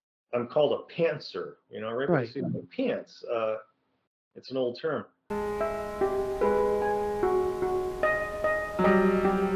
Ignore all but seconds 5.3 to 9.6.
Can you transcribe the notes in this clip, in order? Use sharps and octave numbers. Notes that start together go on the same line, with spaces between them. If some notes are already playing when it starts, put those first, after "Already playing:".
Already playing: G#3 A5
E5
G4
G#3 B4
G#5
F#4
F#4
D#5
D#5
F#3
G3 D#5
G4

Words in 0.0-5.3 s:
I'm called a pantser, you know, right? Right. Pants. Uh, it's an old term,